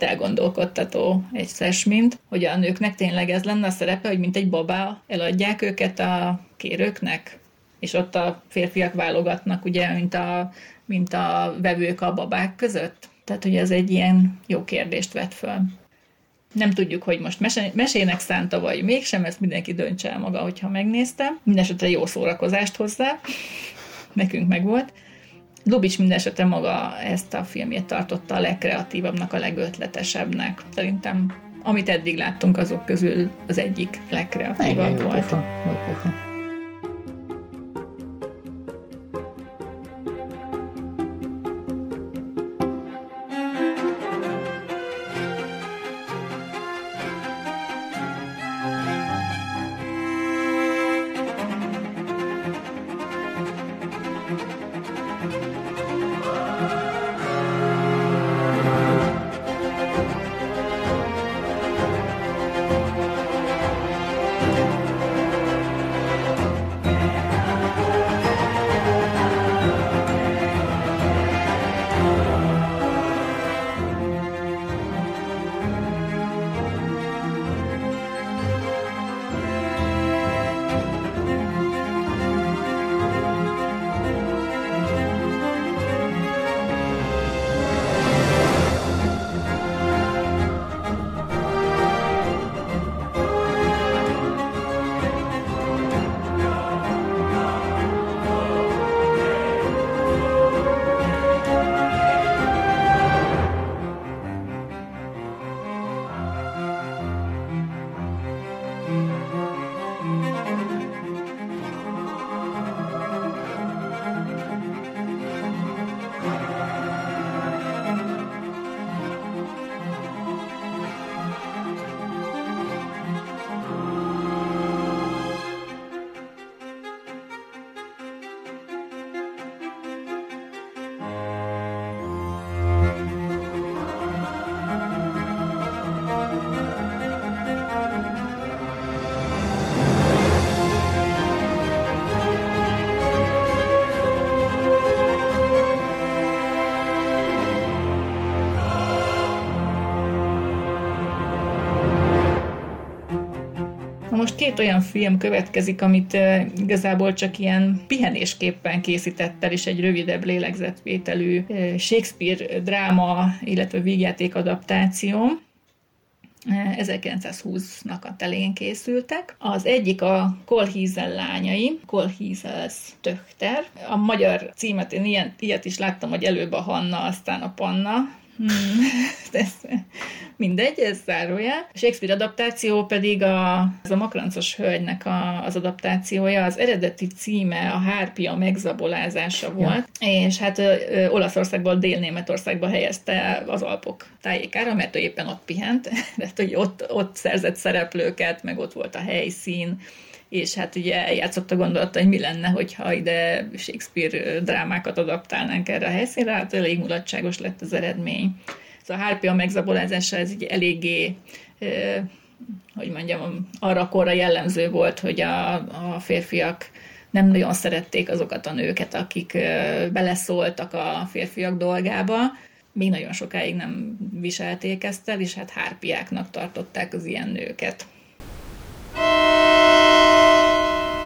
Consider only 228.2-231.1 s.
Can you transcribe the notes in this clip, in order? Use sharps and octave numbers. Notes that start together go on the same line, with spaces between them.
D#4 F#4 E5 C6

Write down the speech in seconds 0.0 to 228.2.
elgondolkodtató egy mint, hogy a nőknek tényleg ez lenne a szerepe, hogy mint egy babá eladják őket a kérőknek, és ott a férfiak válogatnak, ugye, mint a, mint a vevők a babák között. Tehát, hogy ez egy ilyen jó kérdést vet föl. Nem tudjuk, hogy most mesének szánta, vagy mégsem, ezt mindenki döntse el maga, hogyha megnézte. Mindenesetre jó szórakozást hozzá. Nekünk megvolt. Lubics mindesetre maga ezt a filmjét tartotta a legkreatívabbnak, a legötletesebbnek. Szerintem, amit eddig láttunk, azok közül az egyik legkreatívabb volt. Pofa, pofa. Két olyan film következik, amit igazából csak ilyen pihenésképpen készített el, és egy rövidebb lélegzetvételű Shakespeare dráma, illetve vígjáték adaptáció. 1920-nak a telén készültek. Az egyik a Kolhízel lányai, Kolhízels Töchter. A magyar címet én ilyen, ilyet is láttam, hogy előbb a Hanna, aztán a Panna, Hmm, ez mindegy, ez zárójel. A Shakespeare adaptáció pedig a, az a makrancos hölgynek a, az adaptációja, az eredeti címe a Hárpia megzabolázása volt, ja. és hát ö, Olaszországból Dél-Németországba helyezte az Alpok tájékára, mert ő éppen ott pihent, tehát hogy ott, ott szerzett szereplőket, meg ott volt a helyszín, és hát ugye eljátszott a gondolata, hogy mi lenne, hogyha ide Shakespeare drámákat adaptálnánk erre a helyszínre, hát elég mulatságos lett az eredmény. Szóval a Harpia megzabolázása ez így eléggé hogy mondjam, arra korra jellemző volt, hogy a, a férfiak nem nagyon szerették azokat a nőket, akik beleszóltak a férfiak dolgába, még nagyon sokáig nem viselték ezt el, és hát hárpiáknak tartották az ilyen nőket